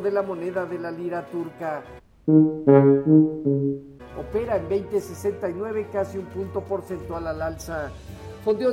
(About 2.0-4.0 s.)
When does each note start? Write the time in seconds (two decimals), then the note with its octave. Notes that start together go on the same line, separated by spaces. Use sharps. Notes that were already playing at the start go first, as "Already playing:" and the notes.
2.28 D#3
2.67 C#3
3.06 D#3
3.45 C#3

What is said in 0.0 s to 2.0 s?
de la moneda de la lira turca.